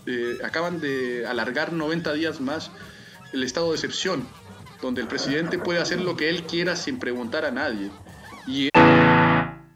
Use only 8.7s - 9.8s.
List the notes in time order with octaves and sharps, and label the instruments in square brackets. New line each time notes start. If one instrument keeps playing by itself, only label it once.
[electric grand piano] A1 C#3 E3 B3 A5 E7